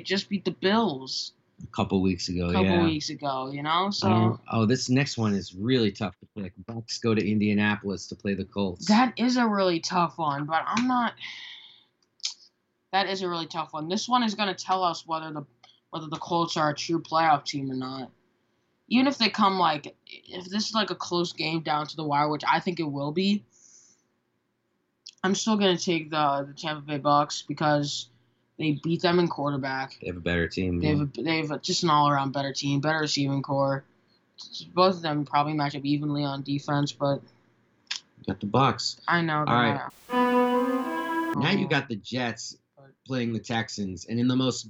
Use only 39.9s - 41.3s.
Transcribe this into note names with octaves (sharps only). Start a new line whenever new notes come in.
B3
C4
E4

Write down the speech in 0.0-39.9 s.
just beat the Bills A couple weeks ago, a couple yeah. weeks ago, you know? So Oh, oh, this next one is really tough to pick. Bucks go to Indianapolis to play the Colts. that is a really tough one, but I'm not that is a really tough one. This one is gonna tell us whether the whether the Colts are a true playoff team or not. Even if they come like if this is like a close game down to the wire, which I think it will be, I'm still gonna take the the Tampa Bay Bucks because they beat them in quarterback. they have a better team. They have a, they have a, just an all around better team, better receiving corps. Both of them probably match up evenly on defense, but You got the Bucks. I know. All right, they're right,